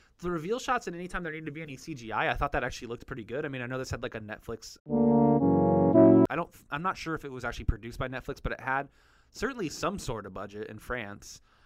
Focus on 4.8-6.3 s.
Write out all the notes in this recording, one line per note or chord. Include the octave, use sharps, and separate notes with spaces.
D2 D3 A#3
F#2 C#3 E3 A#3 C#4
A#2 F#3 C#4 E4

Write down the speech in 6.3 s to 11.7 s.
I don't. I'm not sure if it was actually produced by Netflix, but it had certainly some sort of budget in France.